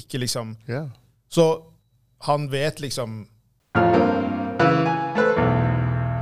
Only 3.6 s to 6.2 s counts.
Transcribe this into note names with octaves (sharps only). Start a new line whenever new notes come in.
A1 F2 A2 F4 F6
G2 A#3 C4
C#3 E3 B4
G#5
A3 A4 B4 C5
B1 E2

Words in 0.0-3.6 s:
ikke liksom yeah. så han vet liksom